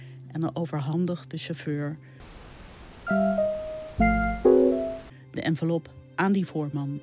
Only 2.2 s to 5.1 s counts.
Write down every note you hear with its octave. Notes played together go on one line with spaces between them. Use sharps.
G3 E5 F5 F6
D#5
G#1 F3 A3 F5 F6 C7
C4 F#4 G#4 A#4 B4 C#5
E5